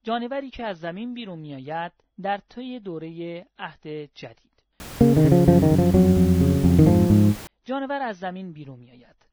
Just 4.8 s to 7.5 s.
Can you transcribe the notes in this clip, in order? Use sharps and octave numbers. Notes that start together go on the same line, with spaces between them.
C#3 A#3
D#3
C#3
F3
F#2 F3
D#3
F#2
F3
F2 F#3
F2
C#3
F2
D#3
G#2 F3
G#2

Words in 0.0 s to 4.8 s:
جانوری که از زمین بیرون می آید در طی دوره عهد جدید.